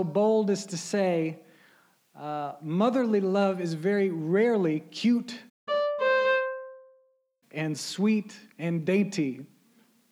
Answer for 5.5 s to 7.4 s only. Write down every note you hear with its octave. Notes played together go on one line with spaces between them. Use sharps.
D5
C5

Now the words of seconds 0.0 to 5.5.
bold as to say, uh, motherly love is very rarely cute